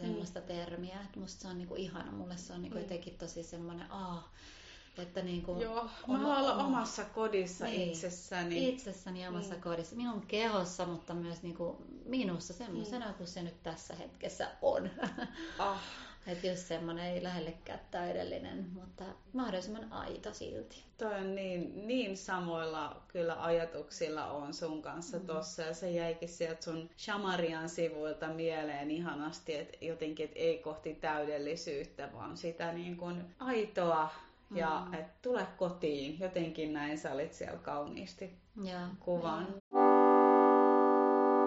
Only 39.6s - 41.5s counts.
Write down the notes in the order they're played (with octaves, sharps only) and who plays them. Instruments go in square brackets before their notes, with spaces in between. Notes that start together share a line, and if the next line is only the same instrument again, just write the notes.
[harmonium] B3 D4 G4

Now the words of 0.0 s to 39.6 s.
semmoista mm. termiä, että musta se on niinku ihana. Mulle se on niinku mm. jotenkin tosi semmoinen, aah, että niin kuin Joo, mä haluan olla omassa kodissa niin, itsessäni. Itsessäni omassa niin. kodissa. Minun kehossa, mutta myös niin kuin minussa semmoisena niin. kuin se nyt tässä hetkessä on. Ah. Että just semmoinen ei lähellekään täydellinen, mutta mahdollisimman aito silti. Toi on niin, niin samoilla kyllä ajatuksilla on sun kanssa mm. tossa ja se jäikin sieltä sun Shamarian sivuilta mieleen ihanasti, että jotenkin et ei kohti täydellisyyttä, vaan sitä niin kuin aitoa ja mm. että tule kotiin. Jotenkin näin sä olit siellä kauniisti ja, kuvannut.